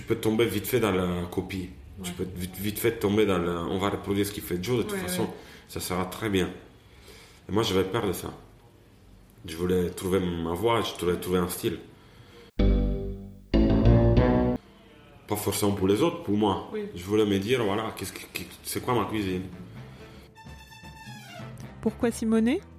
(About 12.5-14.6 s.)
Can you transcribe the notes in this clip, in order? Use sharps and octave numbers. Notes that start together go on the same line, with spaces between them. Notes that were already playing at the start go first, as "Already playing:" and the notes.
G1 G2
A1 A2
A1 A2
A#1 A#2
B1 B2